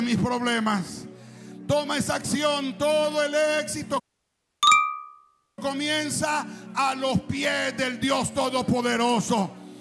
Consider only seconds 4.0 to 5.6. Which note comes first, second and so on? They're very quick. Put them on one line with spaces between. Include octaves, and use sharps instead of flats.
D6 D#6 D7